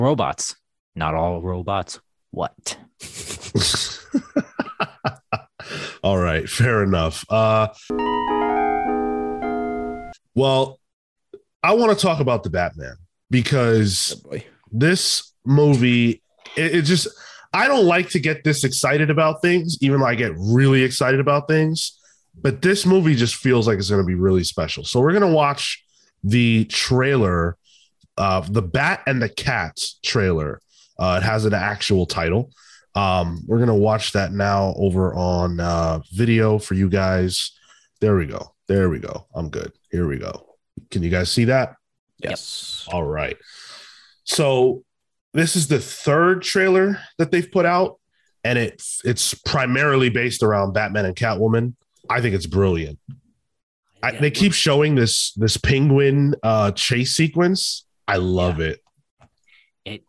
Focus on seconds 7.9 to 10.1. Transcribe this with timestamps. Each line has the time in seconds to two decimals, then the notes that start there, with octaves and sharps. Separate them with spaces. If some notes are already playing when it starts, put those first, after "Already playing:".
Already playing: B3 D#4 G#4
7.99 A#5
8.06 B5
8.14 A#5
8.27 B3 D#4 G#4 G#5
8.41 F5
8.49 F#5
8.56 G5
8.85 B3 D#4 G#4
9.42 B3 D#4 G#4 F5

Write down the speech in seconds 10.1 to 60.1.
well, I want to talk about the Batman because Oh, this movie it, it just i don't like to get this excited about things even though i get really excited about things but this movie just feels like it's going to be really special. So we're going to watch the trailer of the bat and the cat trailer. Uh, it has an actual title. Um, we're going to watch that now over on uh, video for you guys. There we go. There we go. I'm good. Here we go. Can you guys see that? Yes. all right. So this is the third trailer that they've put out, and it's it's primarily based around Batman and Catwoman. I think it's brilliant. I, they keep showing this this penguin uh, chase sequence. I love it. it